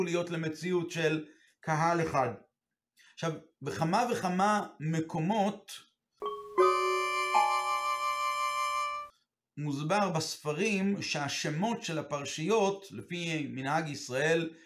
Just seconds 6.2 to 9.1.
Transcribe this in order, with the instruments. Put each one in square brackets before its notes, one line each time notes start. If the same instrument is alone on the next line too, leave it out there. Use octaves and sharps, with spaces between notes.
[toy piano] G#4 C#6
[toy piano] F#4 C#5 D#6 [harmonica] D5 C6
[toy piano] D#5 G#5 A5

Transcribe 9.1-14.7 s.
מוסבר בספרים שהשמות של הפרשיות, לפי מנהג ישראל,